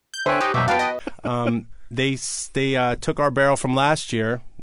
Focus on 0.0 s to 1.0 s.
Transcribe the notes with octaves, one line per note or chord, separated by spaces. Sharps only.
G6
D3 C5 C#5 E5 G5 G#5 F#6
D#4 G4
F#2 B2 E5 C#6 D6 G6
B3 F#4 B4 F5 G5 A5
D#5